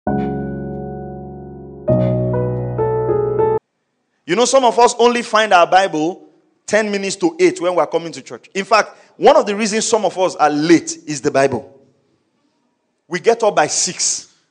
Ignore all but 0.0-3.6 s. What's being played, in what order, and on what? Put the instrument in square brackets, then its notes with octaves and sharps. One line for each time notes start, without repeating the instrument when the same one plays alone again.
[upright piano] C#2 C#3 F#3 F#5
B1 B2 F#3 D#5
B4
A4
G#4
A4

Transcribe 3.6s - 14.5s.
You know, some of us only find our Bible 10 minutes to 8 when we're coming to church. In fact, one of the reasons some of us are late is the Bible. We get up by 6,